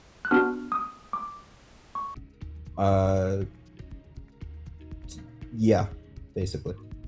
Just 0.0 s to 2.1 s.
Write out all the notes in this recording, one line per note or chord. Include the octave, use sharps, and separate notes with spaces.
F#6
B3 D4 F#4 F6
D#6
D6
C#6